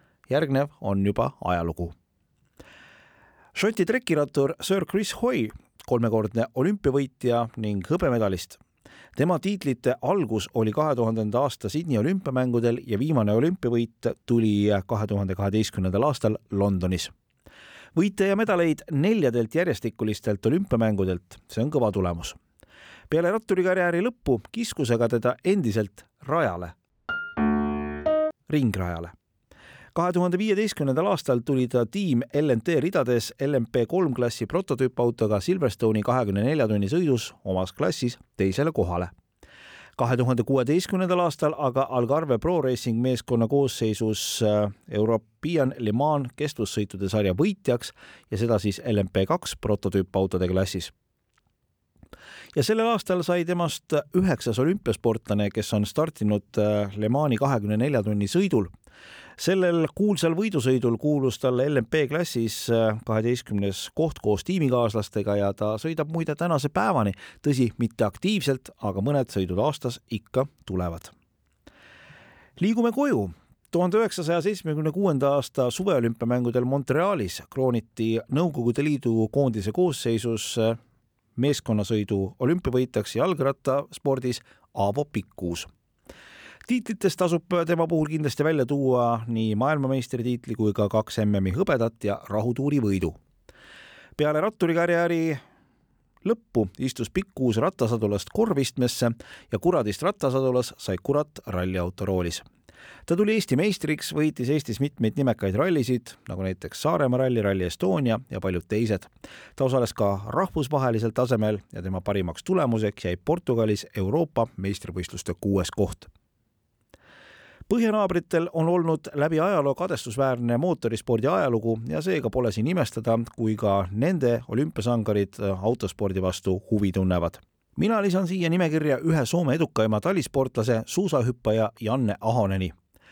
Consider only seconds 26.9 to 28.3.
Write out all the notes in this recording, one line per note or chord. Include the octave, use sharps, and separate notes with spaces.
F6
D2
D#4